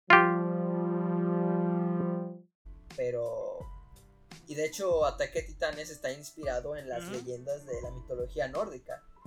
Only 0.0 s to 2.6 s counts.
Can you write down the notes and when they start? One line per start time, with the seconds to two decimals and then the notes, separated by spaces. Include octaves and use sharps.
0.10 F3 G3 F4 G4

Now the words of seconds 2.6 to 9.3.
Pero. Y de hecho, Ataque de Titanes está inspirado en las leyendas de la mitología nórdica.